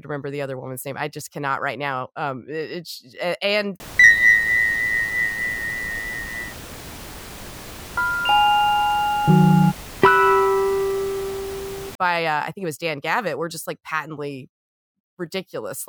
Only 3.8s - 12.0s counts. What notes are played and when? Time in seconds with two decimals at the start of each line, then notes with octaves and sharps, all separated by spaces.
3.99 A#6 B6
7.97 B5 F6
8.25 G#5 F7
9.28 D#3 F#3
10.03 G4 B5 E6 F#6